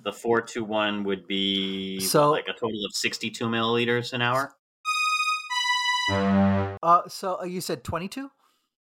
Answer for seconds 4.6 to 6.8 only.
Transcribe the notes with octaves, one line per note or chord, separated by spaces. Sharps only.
D#6
B5
G2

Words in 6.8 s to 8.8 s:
Uh, so uh, you said 22?